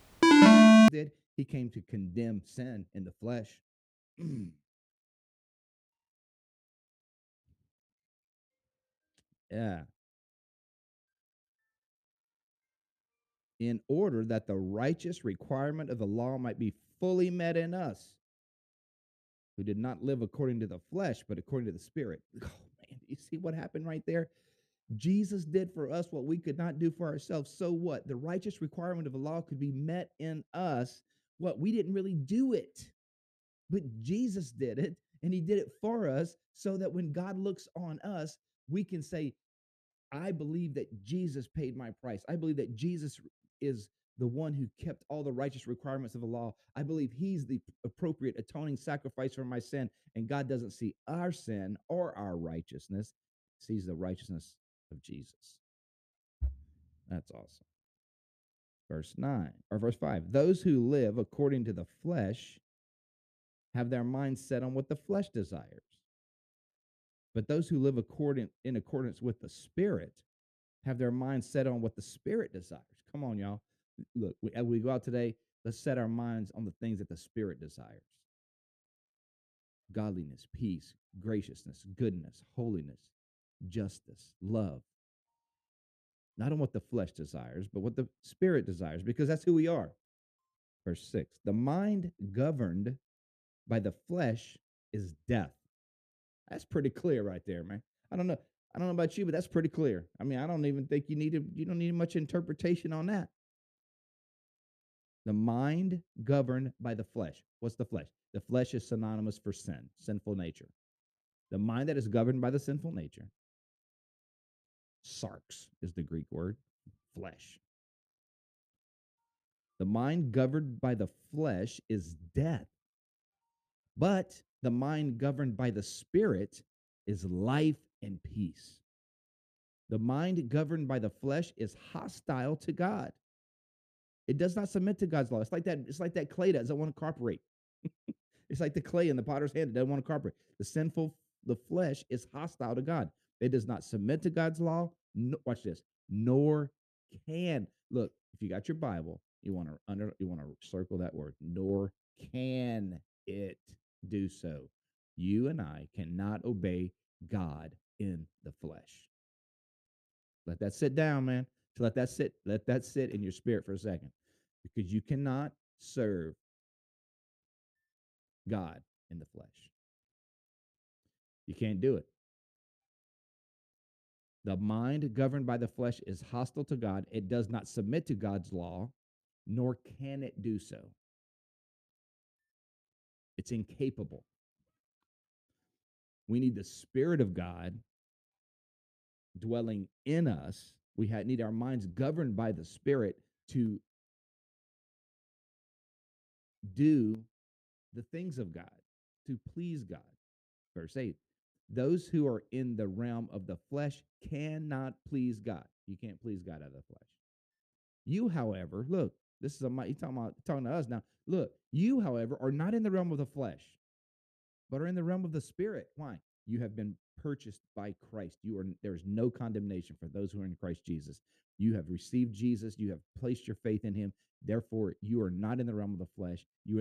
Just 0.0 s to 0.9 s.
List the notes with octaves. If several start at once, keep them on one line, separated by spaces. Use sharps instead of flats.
E4
D4
G3
A3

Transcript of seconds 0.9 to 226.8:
did? He came to condemn sin in the flesh. yeah. in order that the righteous requirement of the law might be fully met in us, who did not live according to the flesh, but according to the Spirit. Oh, man, you see what happened right there? Jesus did for us what we could not do for ourselves. So what? The righteous requirement of the law could be met in us. What? We didn't really do it, but Jesus did it, and He did it for us so that when God looks on us, we can say, I believe that Jesus paid my price. I believe that Jesus is the one who kept all the righteous requirements of the law. I believe he's the appropriate atoning sacrifice for my sin. And God doesn't see our sin or our righteousness, sees the righteousness of Jesus. That's awesome. Verse 9 or verse 5 Those who live according to the flesh have their minds set on what the flesh desires. But those who live according in accordance with the spirit have their minds set on what the spirit desires. Come on, y'all. Look, we, as we go out today, let's set our minds on the things that the spirit desires godliness, peace, graciousness, goodness, holiness, justice, love. Not on what the flesh desires, but what the spirit desires, because that's who we are. Verse six the mind governed by the flesh is death. That's pretty clear right there, man. I don't know. I don't know about you, but that's pretty clear. I mean, I don't even think you need to, you don't need much interpretation on that. The mind governed by the flesh. What's the flesh? The flesh is synonymous for sin, sinful nature. The mind that is governed by the sinful nature. Sarx is the Greek word, flesh. The mind governed by the flesh is death, but the mind governed by the spirit is life and peace. The mind governed by the flesh is hostile to God. It does not submit to God's law. It's like that, it's like that clay that doesn't want to cooperate. it's like the clay in the potter's hand that doesn't want to cooperate. The sinful, the flesh is hostile to God. It does not submit to God's law. No, watch this. Nor can. Look, if you got your Bible, you want to under you want to circle that word, nor can it do so. You and I cannot obey God in the flesh. Let that sit down, man. So let that sit, let that sit in your spirit for a second. Because you cannot serve God in the flesh. You can't do it. The mind governed by the flesh is hostile to God. It does not submit to God's law, nor can it do so. It's incapable. We need the Spirit of God dwelling in us. We need our minds governed by the Spirit to do the things of God, to please God. Verse 8 those who are in the realm of the flesh cannot please God. You can't please God out of the flesh. You, however, look, this is a he's talking about talking to us now. Look, you, however, are not in the realm of the flesh, but are in the realm of the spirit. Why? You have been purchased by Christ. You are there is no condemnation for those who are in Christ Jesus. You have received Jesus, you have placed your faith in him. Therefore, you are not in the realm of the flesh, you are